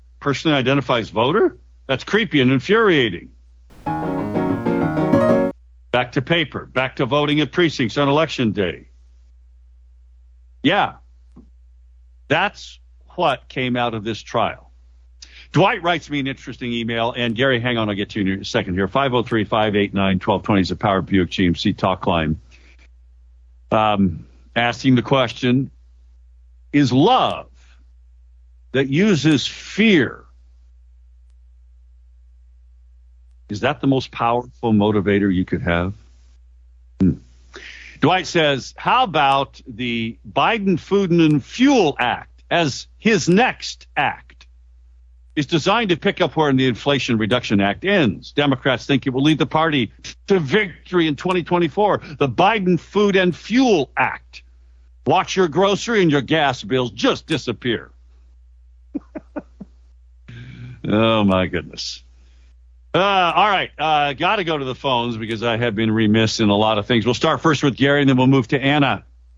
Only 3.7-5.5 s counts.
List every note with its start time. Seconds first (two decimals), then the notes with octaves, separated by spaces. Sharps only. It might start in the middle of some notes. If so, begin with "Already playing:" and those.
3.86 D#2 G#5
4.02 D#3 F#3 C#4
4.18 G#2
4.34 D#3 F#3 A#3 C#4
4.49 A#2
4.66 F3 A#3 C#4
4.81 D#2
4.97 D#3 F#3
5.13 A#2 C#5
5.20 D#5
5.29 F#3 A#3 C#4 C#5